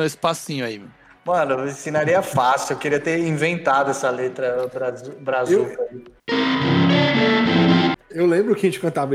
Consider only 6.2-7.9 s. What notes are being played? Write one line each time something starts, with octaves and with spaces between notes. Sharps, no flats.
C4 A#4
C#3 F3
C#5 D5 A5
A#3 A4
F3 C4 E4
C4 F4 G5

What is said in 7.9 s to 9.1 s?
Eu lembro que a gente cantava